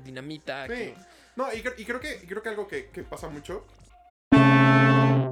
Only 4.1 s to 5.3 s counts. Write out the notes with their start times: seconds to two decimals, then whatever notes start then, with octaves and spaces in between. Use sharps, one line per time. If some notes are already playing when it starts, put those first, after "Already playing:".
4.32 C3 A3 C#4